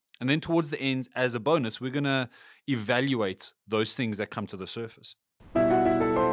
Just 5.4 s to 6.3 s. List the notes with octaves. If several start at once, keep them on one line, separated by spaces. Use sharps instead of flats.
B2 G3 E4 E5
F#4 F#5
E4 E5
A4 A5
C5 C6